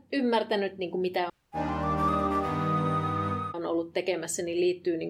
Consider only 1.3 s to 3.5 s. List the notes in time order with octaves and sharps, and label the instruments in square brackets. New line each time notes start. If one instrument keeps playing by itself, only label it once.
[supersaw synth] D#2 D#3 G3 D4 [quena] G#5
[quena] C6
D6
D6
D#6
D6
D6
[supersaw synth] G2 D#3 B3 [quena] D#6